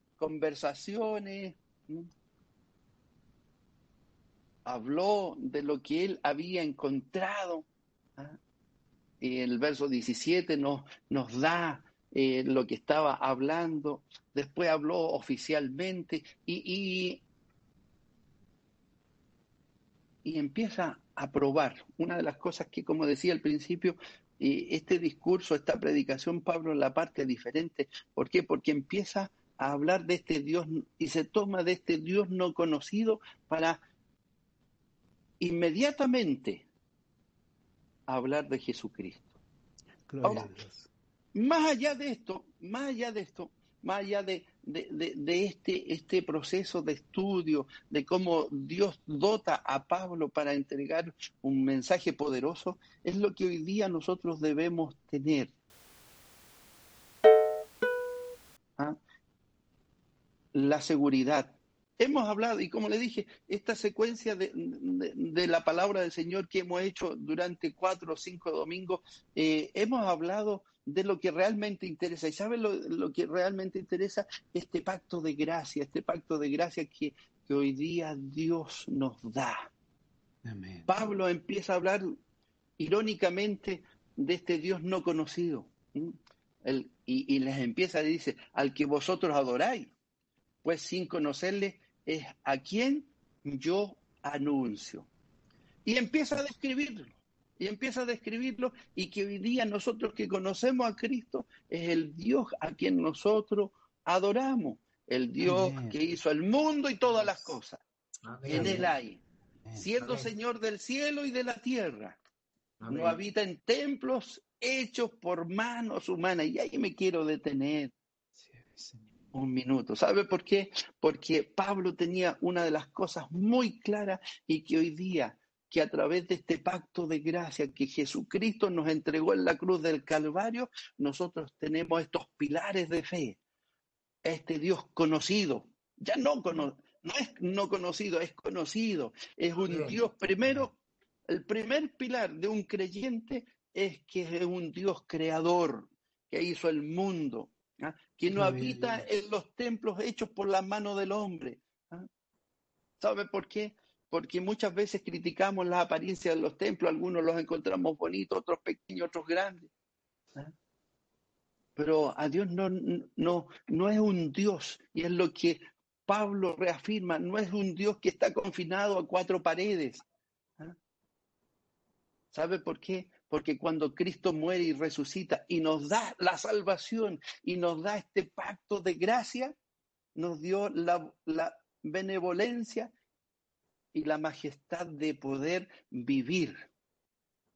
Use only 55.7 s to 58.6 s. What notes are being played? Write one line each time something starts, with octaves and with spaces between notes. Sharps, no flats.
A4 C5 D#5 F#5
B4